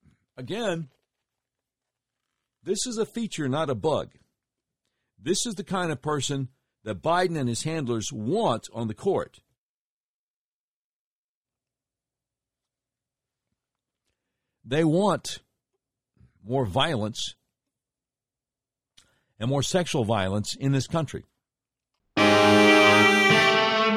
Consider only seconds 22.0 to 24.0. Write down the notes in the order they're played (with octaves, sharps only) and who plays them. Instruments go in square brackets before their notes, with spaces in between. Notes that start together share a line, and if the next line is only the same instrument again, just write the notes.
[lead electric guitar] G#3 D#4 [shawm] G4
[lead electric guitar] A3